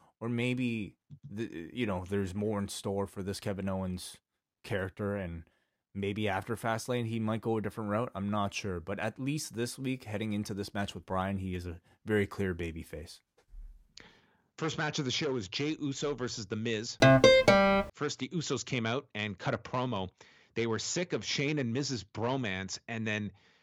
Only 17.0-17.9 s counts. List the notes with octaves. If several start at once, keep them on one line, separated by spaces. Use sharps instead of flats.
C3
C5
G3